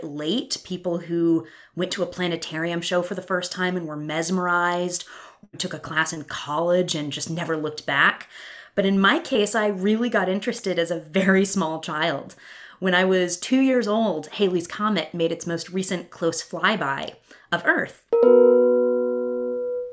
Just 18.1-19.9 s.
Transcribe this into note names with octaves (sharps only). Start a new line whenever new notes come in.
A#4
B3 F#4 B4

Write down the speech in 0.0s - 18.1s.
late, people who went to a planetarium show for the first time and were mesmerized, took a class in college and just never looked back. But in my case, I really got interested as a very small child. When I was two years old, Halley's Comet made its most recent close flyby of Earth.